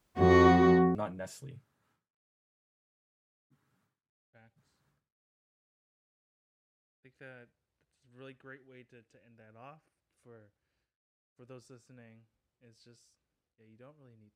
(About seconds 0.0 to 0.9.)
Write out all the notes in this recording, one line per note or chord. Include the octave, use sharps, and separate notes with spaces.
F2 F#4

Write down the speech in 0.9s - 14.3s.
not Nestle. Facts. I think that that's a really great way to, to end that off for for those listening. It's just yeah, you don't really need